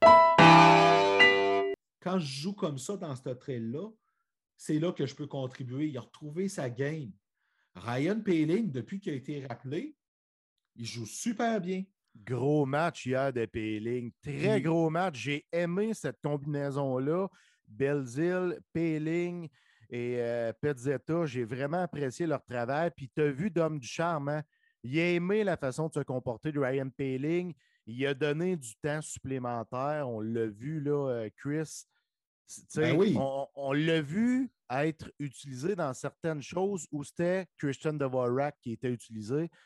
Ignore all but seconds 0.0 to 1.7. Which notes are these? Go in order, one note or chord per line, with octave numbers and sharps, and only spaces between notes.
E5 B5
G2 E3
B6 F7